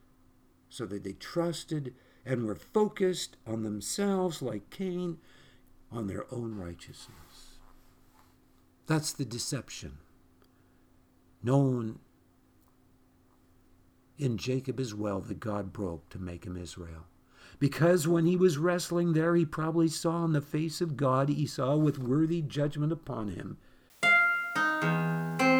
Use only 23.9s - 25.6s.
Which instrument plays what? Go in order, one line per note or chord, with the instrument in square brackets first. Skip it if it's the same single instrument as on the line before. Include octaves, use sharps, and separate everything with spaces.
[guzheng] F5
D#4
E2
C4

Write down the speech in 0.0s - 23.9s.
So that they trusted and were focused on themselves, like Cain, on their own righteousness. That's the deception known in Jacob as well that God broke to make him Israel. Because when he was wrestling there, he probably saw in the face of God Esau with worthy judgment upon him.